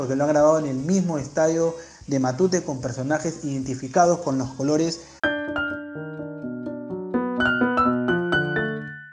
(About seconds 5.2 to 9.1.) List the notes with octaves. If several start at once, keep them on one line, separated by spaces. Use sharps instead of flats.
D4 G6
D4
F6
D4
D#3
D4
B2
D4
F#3
B3
B2 F#6
F6
B3
E6
B2
F3 F#6
D3 F#6
A3 A6